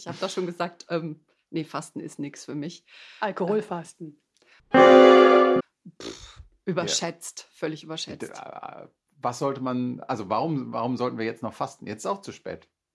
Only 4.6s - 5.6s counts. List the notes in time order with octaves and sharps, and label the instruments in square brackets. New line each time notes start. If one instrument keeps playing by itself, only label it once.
[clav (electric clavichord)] C4 [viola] F#4 D5 [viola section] G#4 B4 F5